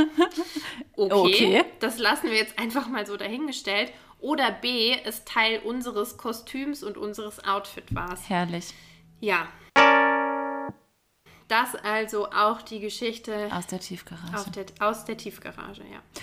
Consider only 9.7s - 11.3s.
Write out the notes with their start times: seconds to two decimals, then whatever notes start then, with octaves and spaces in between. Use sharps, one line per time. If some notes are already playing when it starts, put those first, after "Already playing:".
9.76 C#4 A#4 D5 A5